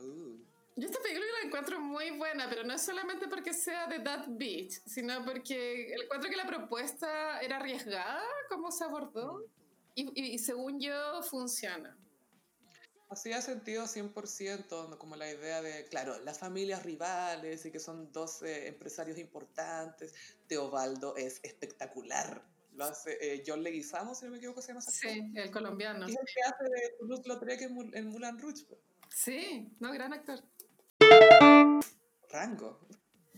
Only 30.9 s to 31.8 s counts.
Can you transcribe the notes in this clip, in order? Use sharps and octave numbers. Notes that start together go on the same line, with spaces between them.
A4
F5
E5
F5
D4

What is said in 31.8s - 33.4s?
Rango.